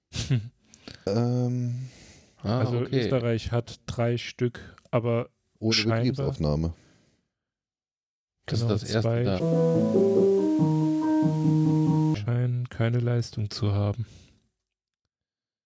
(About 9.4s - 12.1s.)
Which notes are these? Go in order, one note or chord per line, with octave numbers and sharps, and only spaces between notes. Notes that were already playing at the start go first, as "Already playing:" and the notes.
Already playing: E3
B3
A2
G3
G3
D#4
D#3
D#4
D#4
D#3
D#3
D#3
D#3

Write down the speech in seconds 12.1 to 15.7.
scheinen keine Leistung zu haben.